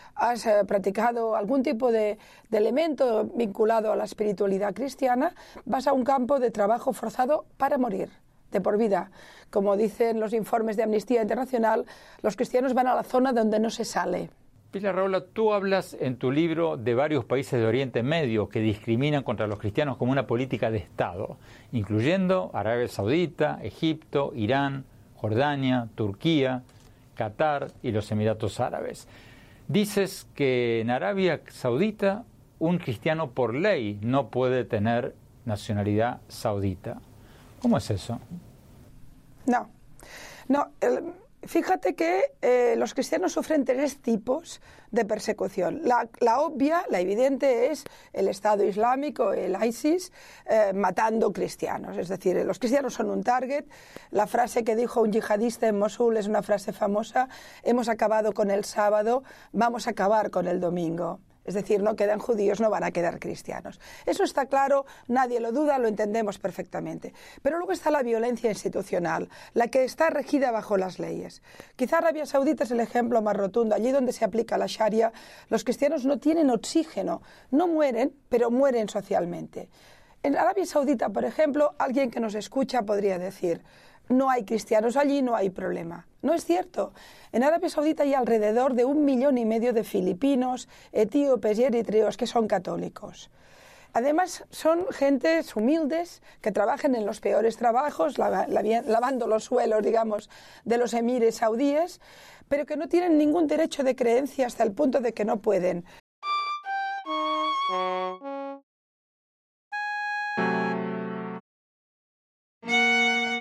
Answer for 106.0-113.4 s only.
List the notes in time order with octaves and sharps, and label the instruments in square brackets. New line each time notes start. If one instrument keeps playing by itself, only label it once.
[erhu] D6
G5
[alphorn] D#4 [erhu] C#6
[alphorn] F#3
C#4
[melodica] G#5
[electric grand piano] C3 F#3 A3
[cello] A#3 F#5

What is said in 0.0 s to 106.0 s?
has eh, practicado algún tipo de, de elemento vinculado a la espiritualidad cristiana, vas a un campo de trabajo forzado para morir de por vida. Como dicen los informes de Amnistía Internacional, los cristianos van a la zona donde no se sale. Pilar Raula, tú hablas en tu libro de varios países de Oriente Medio que discriminan contra los cristianos como una política de Estado, incluyendo Arabia Saudita, Egipto, Irán, Jordania, Turquía, Qatar y los Emiratos Árabes. Dices que en Arabia Saudita un cristiano por ley no puede tener nacionalidad saudita. ¿Cómo es eso? No, no. Fíjate que eh, los cristianos sufren tres tipos de persecución. La, obvia, la evidente, es el Estado Islámico, el ISIS, eh, matando cristianos. Es decir, los cristianos son un target. La frase que dijo un yihadista en Mosul es una frase famosa. Hemos acabado con el sábado, vamos a acabar con el domingo. Es decir, no quedan judíos, no van a quedar cristianos. Eso está claro, nadie lo duda, lo entendemos perfectamente. Pero luego está la violencia institucional, la que está regida bajo las leyes. Quizá Arabia Saudita es el ejemplo más rotundo. Allí donde se aplica la Sharia, los cristianos no tienen oxígeno, no mueren, pero mueren socialmente. En Arabia Saudita, por ejemplo, alguien que nos escucha podría decir, no hay cristianos allí, no hay problema. No es cierto. En Arabia Saudita hay alrededor de un millón y medio de filipinos, etíopes y eritreos que son católicos. Además, son gentes humildes que trabajan en los peores trabajos, lavando los suelos, digamos, de los emires saudíes, pero que no tienen ningún derecho de creencia hasta el punto de que no pueden